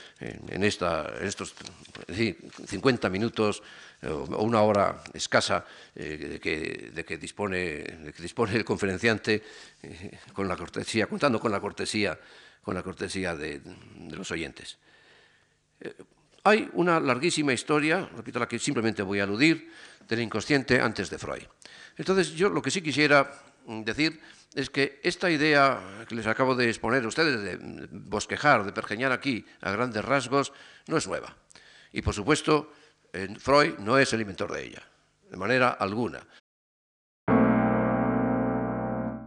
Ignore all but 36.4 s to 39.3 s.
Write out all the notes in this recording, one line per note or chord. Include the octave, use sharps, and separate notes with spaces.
B1 A3 A#3 C4 C#6